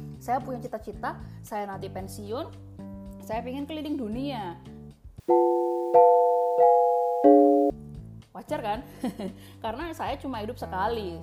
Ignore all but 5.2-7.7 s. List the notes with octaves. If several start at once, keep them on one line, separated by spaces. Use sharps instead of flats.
F4 B4 F#5 A5
B4 F5 A5
B4 F5 G#5
D4 G#4 C#5 F5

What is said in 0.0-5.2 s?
saya punya cita-cita saya nanti pensiun saya pingin keliling dunia.